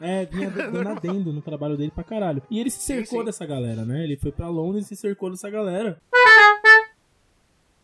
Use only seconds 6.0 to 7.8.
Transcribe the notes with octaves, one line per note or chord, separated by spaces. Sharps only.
B4
A4
G#4
A4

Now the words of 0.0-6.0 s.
É, vinha dando adendo no trabalho dele pra caralho. E ele se cercou sim. dessa galera, né? Ele foi pra Londres e se cercou dessa galera.